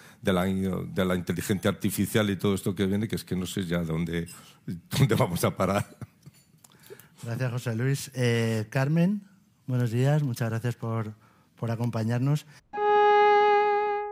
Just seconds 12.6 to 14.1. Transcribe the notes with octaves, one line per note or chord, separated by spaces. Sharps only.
G#4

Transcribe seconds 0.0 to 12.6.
de la, de la inteligencia artificial y todo esto que viene, que es que no sé ya dónde, dónde vamos a parar. Gracias, José Luis. Eh, Carmen, buenos días. Muchas gracias por, por acompañarnos.